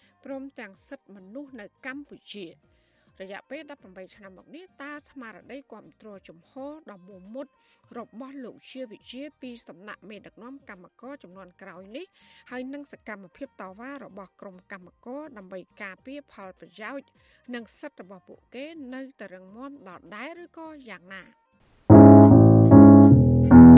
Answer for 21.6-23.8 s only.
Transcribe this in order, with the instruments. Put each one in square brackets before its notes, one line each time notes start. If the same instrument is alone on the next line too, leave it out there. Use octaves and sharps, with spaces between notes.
[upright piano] G#2 G#3 C#4 E4
A1
G#2 G#3 C#4 E4
E1
E2 B2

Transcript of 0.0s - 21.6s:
ព្រមទាំងសិទ្ធិមនុស្សនៅកម្ពុជា។ រយៈពេល18ឆ្នាំមកនេះតើស្មារតីគ្រប់គ្រងជំហរដ៏មមុត របស់លោកជាវិជាពីសំណាក់មេដឹកនាំកម្មករចំនួនក្រោយនេះហើយនឹងសកម្មភាពតវ៉ារបស់ក្រុមកម្មករដើម្បីការពារផលប្រយោជន៍និងសិទ្ធិរបស់ពួកគេនៅតែរឹងមាំដល់ដែរឬក៏យ៉ាងណា